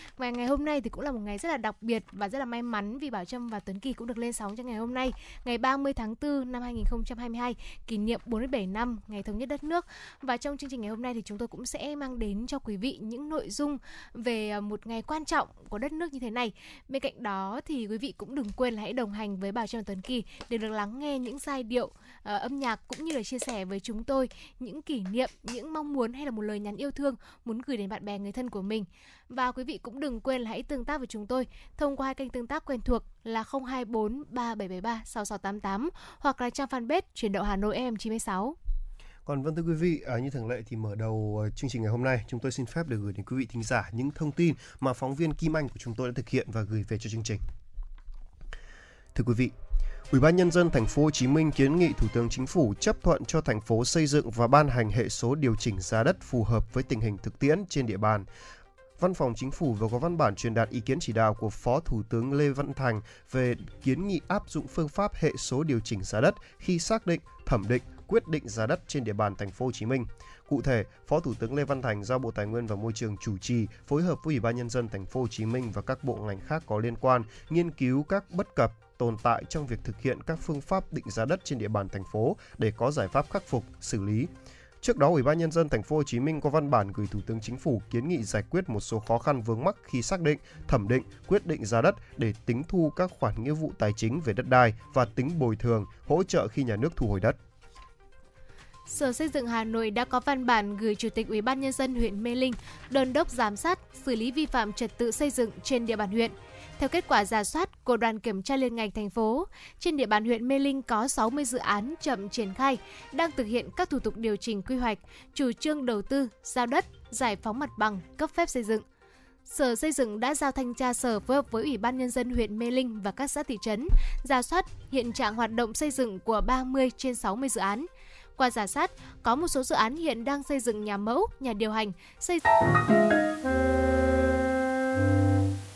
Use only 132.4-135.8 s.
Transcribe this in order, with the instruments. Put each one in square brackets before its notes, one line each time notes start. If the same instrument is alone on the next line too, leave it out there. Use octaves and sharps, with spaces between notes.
[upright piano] E5 G5 A5 A#5 A#6
A#1 D#2
D#6 A#6
F3 G#3 E5 F5
D#4 F5 G#6
[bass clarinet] D#2 [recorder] C4
[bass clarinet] G2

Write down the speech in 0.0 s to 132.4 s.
Và ngày hôm nay thì cũng là một ngày rất là đặc biệt và rất là may mắn vì Bảo Trâm và Tuấn Kỳ cũng được lên sóng trong ngày hôm nay, ngày 30 tháng 4 năm 2022, kỷ niệm 47 năm ngày thống nhất đất nước. Và trong chương trình ngày hôm nay thì chúng tôi cũng sẽ mang đến cho quý vị những nội dung về à, một ngày quan trọng của đất nước như thế này. Bên cạnh đó thì quý vị cũng đừng quên là hãy đồng hành với Bảo Trâm và Tuấn Kỳ để được lắng nghe những giai điệu uh, âm nhạc cũng như là chia sẻ với chúng tôi những kỷ niệm, những mong muốn hay là một lời nhắn yêu thương muốn gửi đến bạn bè người thân của mình. Và quý vị cũng đừng quên là hãy tương tác với chúng tôi thông qua hai kênh tương tác quen thuộc là 024 3773 6688 hoặc là trang fanpage chuyển động Hà Nội em96. Còn vâng thưa quý vị, à, như thường lệ thì mở đầu ờ, chương trình ngày hôm nay, chúng tôi xin phép được gửi đến quý vị thính giả những thông tin mà phóng viên Kim Anh của chúng tôi đã thực hiện và gửi về cho chương trình. Thưa quý vị, Ủy ban nhân dân thành phố Hồ Chí Minh kiến nghị Thủ tướng Chính phủ chấp thuận cho thành phố xây dựng và ban hành hệ số điều chỉnh giá đất phù hợp với tình hình thực tiễn trên địa bàn. Văn phòng Chính phủ vừa có văn bản truyền đạt ý kiến chỉ đạo của Phó Thủ tướng Lê Văn Thành về kiến nghị áp dụng phương pháp hệ số điều chỉnh giá đất khi xác định, thẩm định, quyết định giá đất trên địa bàn thành phố Hồ Chí Minh. Cụ thể, Phó Thủ tướng Lê Văn Thành giao Bộ Tài nguyên và Môi trường chủ trì phối hợp với Ủy ban nhân dân thành phố Hồ Chí Minh và các bộ ngành khác có liên quan nghiên cứu các bất cập tồn tại trong việc thực hiện các phương pháp định giá đất trên địa bàn thành phố để có giải pháp khắc phục, xử lý. Trước đó, Ủy ban nhân dân thành phố Hồ Chí Minh có văn bản gửi Thủ tướng Chính phủ kiến nghị giải quyết một số khó khăn vướng mắc khi xác định, thẩm định, quyết định giá đất để tính thu các khoản nghĩa vụ tài chính về đất đai và tính bồi thường, hỗ trợ khi nhà nước thu hồi đất. Sở Xây dựng Hà Nội đã có văn bản gửi Chủ tịch Ủy ban nhân dân huyện Mê Linh đôn đốc giám sát, xử lý vi phạm trật tự xây dựng trên địa bàn huyện. Theo kết quả giả soát của đoàn kiểm tra liên ngành thành phố, trên địa bàn huyện Mê Linh có 60 dự án chậm triển khai, đang thực hiện các thủ tục điều chỉnh quy hoạch, chủ trương đầu tư, giao đất, giải phóng mặt bằng, cấp phép xây dựng. Sở Xây dựng đã giao thanh tra sở phối hợp với Ủy ban Nhân dân huyện Mê Linh và các xã thị trấn, ra soát hiện trạng hoạt động xây dựng của 30 trên 60 dự án. Qua giả soát, có một số dự án hiện đang xây dựng nhà mẫu, nhà điều hành, xây